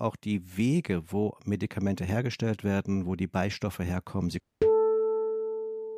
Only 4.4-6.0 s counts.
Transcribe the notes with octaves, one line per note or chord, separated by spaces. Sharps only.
A4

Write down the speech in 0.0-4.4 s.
auch die Wege, wo Medikamente hergestellt werden, wo die Beistoffe herkommen. Sie